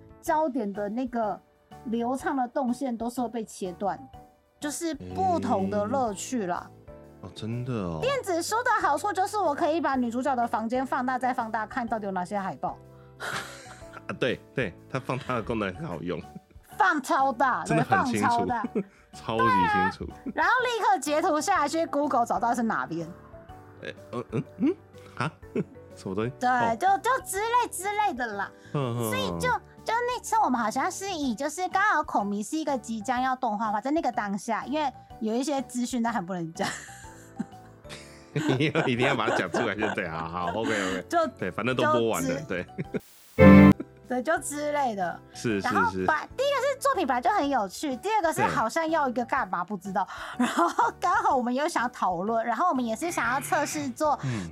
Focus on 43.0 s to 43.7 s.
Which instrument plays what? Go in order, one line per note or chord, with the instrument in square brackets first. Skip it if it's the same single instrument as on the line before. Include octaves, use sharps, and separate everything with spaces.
[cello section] F2 D3 G3 D4 A4 C5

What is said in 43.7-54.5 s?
对就之类的。是是然后是，把第一个是作品本来就很有趣，第二个是好像要一个干嘛不知道，然后刚好我们又想讨论，然后我们也是想要测试做嗯。